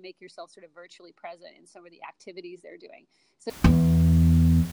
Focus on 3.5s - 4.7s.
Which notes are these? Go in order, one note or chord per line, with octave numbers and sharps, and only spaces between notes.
E2